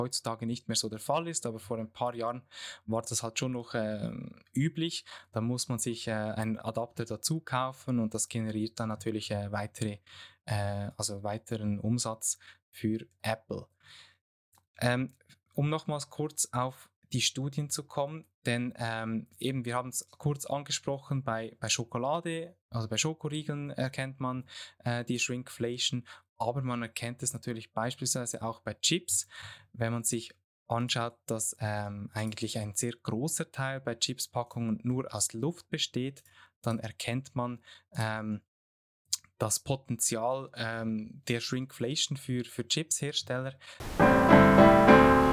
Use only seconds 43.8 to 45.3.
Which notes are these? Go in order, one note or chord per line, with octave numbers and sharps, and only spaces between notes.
A1 A2 G3 C4
G2 D3 C4 E4
A2 G3 E4
D2 D3 C4